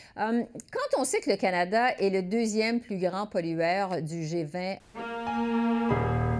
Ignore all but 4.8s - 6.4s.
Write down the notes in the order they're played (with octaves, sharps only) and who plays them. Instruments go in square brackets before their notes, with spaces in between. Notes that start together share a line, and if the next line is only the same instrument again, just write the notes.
[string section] A#3
[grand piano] G#5
D#1 G#4 B5